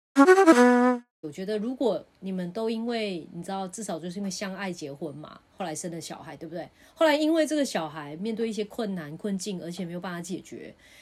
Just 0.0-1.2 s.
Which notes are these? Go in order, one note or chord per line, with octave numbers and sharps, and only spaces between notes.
C#4
F#4
G4
E4
B3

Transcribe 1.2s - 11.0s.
我觉得如果你们都因为你知道，至少就是因为相爱结婚嘛，后来生了小孩，对不对？后来因为这个小孩面对一些困难困境，而且没有办法解决，